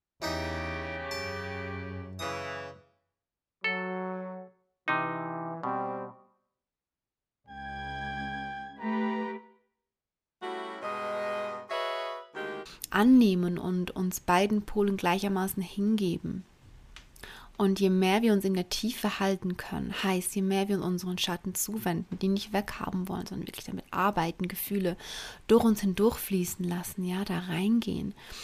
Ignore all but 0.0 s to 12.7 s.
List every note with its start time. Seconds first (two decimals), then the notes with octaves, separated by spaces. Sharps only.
0.22 E2 C#3 E3 D#4 G4 E5
1.11 F#2 A5
2.19 C#3 E3 D#6
3.64 F#3 A4
4.88 C3 E3 D#4
5.63 B2 G3 C4
7.48 C#2 G5 G#6
8.80 A3 G4 B4 A#5
10.42 G3 A3 C#4 E4 F#4
10.82 G2 B2 G#3 D#5
11.70 F#4 G#4 B4 C#5 D#5 E5
12.34 D2 D#3 G#3 A#3 G4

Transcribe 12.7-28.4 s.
annehmen und uns beiden Polen gleichermaßen hingeben. Und je mehr wir uns in der Tiefe halten können, heißt, je mehr wir uns unseren Schatten zuwenden, die nicht weghaben wollen, sondern wirklich damit arbeiten, Gefühle durch uns hindurchfließen lassen, ja, da reingehen,